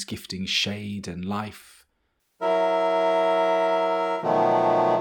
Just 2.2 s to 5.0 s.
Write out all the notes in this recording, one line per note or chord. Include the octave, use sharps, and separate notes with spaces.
F#3 E4 A#4 E5
B2 D#3 F3 F#3 A3